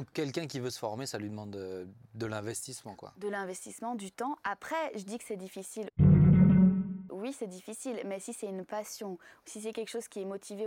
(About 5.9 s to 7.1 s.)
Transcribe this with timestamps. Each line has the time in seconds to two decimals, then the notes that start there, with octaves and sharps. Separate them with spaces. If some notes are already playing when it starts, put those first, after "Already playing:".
5.99 F#1 F#2 D3 F#3
6.10 D#3 F3
6.21 E3 F#3
6.33 F#3 G#3
6.49 F#3 G#3